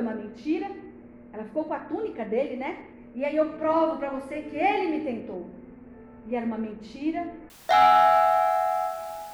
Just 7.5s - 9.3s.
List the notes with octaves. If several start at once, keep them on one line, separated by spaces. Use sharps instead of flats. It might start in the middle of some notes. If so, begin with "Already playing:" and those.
E5 F#5 G#5 E6